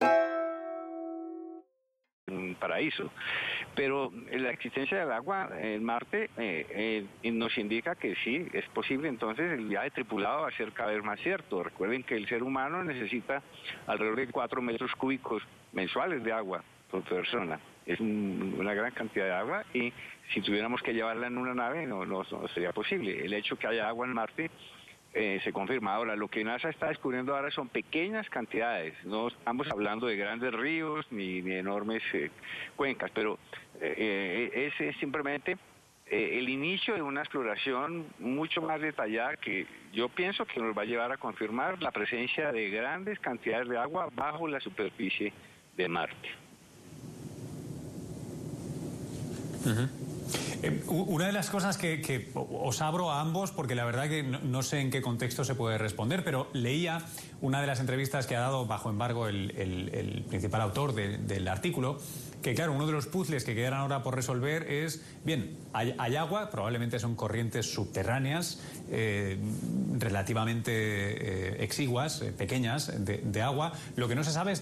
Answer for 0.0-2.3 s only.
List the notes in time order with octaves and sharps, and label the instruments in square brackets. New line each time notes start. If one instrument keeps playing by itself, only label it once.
[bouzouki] E4 F#4 E5 [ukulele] C5 G#5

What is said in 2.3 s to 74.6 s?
un paraíso. Pero la existencia del agua en Marte eh, eh, nos indica que sí, es posible entonces el viaje tripulado va a ser cada vez más cierto. Recuerden que el ser humano necesita alrededor de 4 metros cúbicos mensuales de agua por persona. Es una gran cantidad de agua y si tuviéramos que llevarla en una nave no, no, sería posible. El hecho que haya agua en Marte eh, se confirma. Ahora, lo que NASA está descubriendo ahora son pequeñas cantidades. No estamos hablando de grandes ríos ni, ni enormes eh, cuencas, pero eh, es, es, simplemente el inicio de una exploración mucho más detallada que yo pienso que nos va a llevar a confirmar la presencia de grandes cantidades de agua bajo la superficie de Marte. Eh, una de las cosas que, os abro a ambos, porque la verdad que no, no, sé en qué contexto se puede responder, pero leía una de las entrevistas que ha dado bajo embargo el, principal autor de, del artículo, que claro, uno de los puzzles que quedan ahora por resolver es, bien, hay, hay agua, probablemente son corrientes subterráneas, eh, relativamente eh, exiguas, pequeñas, de, de, agua. Lo que no se sabe es